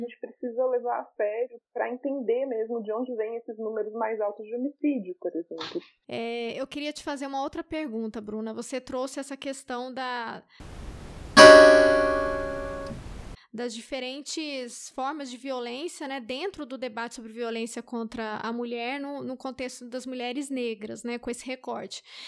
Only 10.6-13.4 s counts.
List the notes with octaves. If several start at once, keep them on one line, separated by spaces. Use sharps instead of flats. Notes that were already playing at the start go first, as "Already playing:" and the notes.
C#4 D4 F#4 G4 D#5 B5